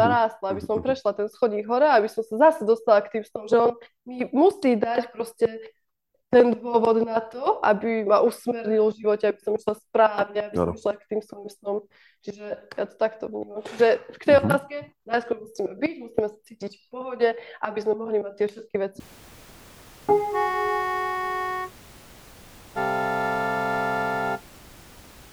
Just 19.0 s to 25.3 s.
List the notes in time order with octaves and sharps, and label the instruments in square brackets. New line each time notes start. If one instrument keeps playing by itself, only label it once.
[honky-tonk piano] G#4
[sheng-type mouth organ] F#4
[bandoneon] C3 G3 A4 F5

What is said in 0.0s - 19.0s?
narástla, aby som prešla ten schodík hore, aby som sa zase dostala k tým snom, že on mi musí dať proste ten dôvod na to, aby ma usmernil v živote, aby som išla správne, aby som išla k tým svojim snom. Čiže ja to takto vnímam. Čiže k tej mhm. otázke najskôr musíme byť, musíme sa cítiť v pohode, aby sme mohli mať tie všetky veci.